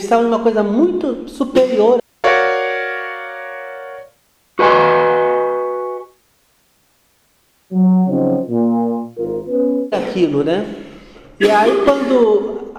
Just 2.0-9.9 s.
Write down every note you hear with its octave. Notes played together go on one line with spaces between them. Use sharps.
F#4 A#4 C#5 D5 F5
F#4 B4 D#5 G#5
F#3
C#3 F3 F#3 C4 D#4
A#2
G#1 F4 A#4
B3 C#4 B4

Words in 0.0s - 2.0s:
precisavam de uma coisa muito superior